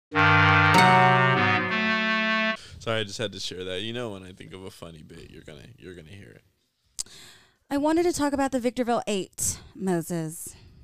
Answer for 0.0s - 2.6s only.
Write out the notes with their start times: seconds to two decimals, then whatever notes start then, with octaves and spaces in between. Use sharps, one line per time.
0.14 G2 D#3
0.74 C3 F#3 F#5
1.35 G#2 B3
1.70 A3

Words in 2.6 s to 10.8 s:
Sorry, I just had to share that. You know, when I think of a funny bit, you're gonna you're gonna hear it. I wanted to talk about the Victorville Eight, Moses.